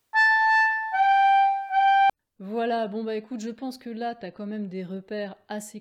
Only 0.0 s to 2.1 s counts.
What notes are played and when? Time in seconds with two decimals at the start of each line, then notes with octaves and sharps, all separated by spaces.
0.15 A5
0.93 G5
1.72 G5